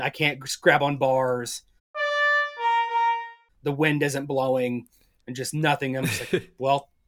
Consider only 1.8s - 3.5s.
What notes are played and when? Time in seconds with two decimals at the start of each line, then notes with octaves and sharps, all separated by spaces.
1.96 D5
2.58 A#4
2.88 A#4